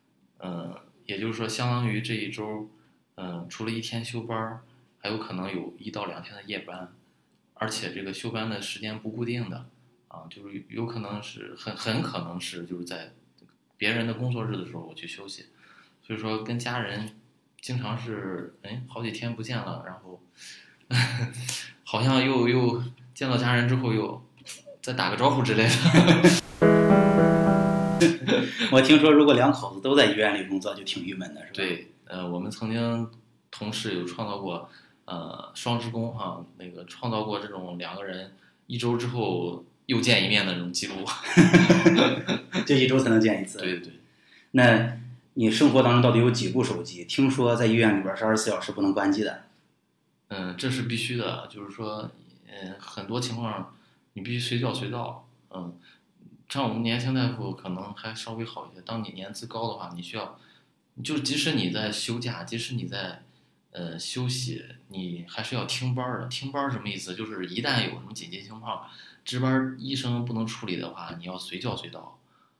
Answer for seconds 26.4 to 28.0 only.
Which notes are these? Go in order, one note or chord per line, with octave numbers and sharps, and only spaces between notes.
E3 G#3
G3
E3
G3